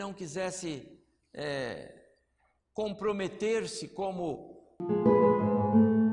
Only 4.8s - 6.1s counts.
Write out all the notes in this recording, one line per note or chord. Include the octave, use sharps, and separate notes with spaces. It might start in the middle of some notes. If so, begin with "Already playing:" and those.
Already playing: F3
G#3
G#3 B4
G#3
G#2
G#2
A3